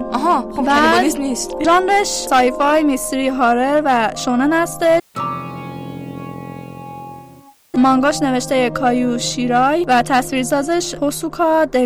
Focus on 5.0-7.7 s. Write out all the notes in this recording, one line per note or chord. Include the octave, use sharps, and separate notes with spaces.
F1 E2 C3 F3 C#4 A#5 D6 E6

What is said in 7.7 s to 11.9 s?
مانگاش نوشته کایو شیرای و تصویرسازش پوسوکا